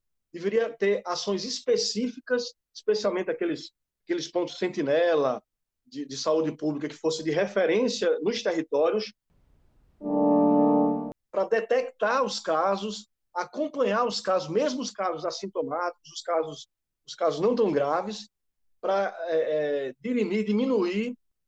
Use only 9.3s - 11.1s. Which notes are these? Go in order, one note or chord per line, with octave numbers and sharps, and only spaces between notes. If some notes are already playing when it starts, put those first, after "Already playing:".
D#3 G3 A3 A#3 D4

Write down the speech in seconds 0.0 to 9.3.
deveria ter ações específicas, especialmente aqueles, aqueles pontos sentinela de, de saúde pública que fosse de referência nos territórios,